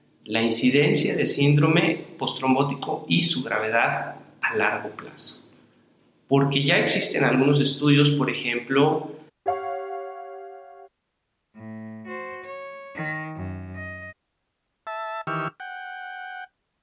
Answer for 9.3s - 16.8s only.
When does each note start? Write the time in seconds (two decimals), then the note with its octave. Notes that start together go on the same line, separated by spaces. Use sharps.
9.46 G4 C#5 F5 F#5 C#6
11.55 A2
12.08 F#4 C5
12.45 C#5
12.95 D#3
13.36 F#2
13.75 D#5
14.87 E5 A5
15.27 D#3 E3 G4 C#6 E6 F6
15.60 F#5 G5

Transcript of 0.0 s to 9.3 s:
la incidencia de síndrome postrombótico y su gravedad a largo plazo. Porque ya existen algunos estudios, por ejemplo,